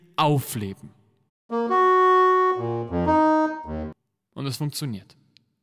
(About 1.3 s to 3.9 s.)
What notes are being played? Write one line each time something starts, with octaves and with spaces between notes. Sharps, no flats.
A#3
F#4
A#2
F2
D#4
D#2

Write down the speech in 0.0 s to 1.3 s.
aufleben.